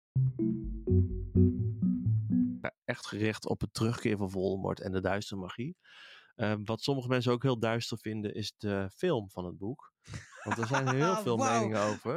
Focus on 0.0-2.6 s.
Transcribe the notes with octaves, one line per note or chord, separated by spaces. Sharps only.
C3
F#3 A3 E4
G1
F#2 F#3 B3 F#4
G1
F#2 F#3 B3 F#4
A2
F#3 B3
A2
F#3 B3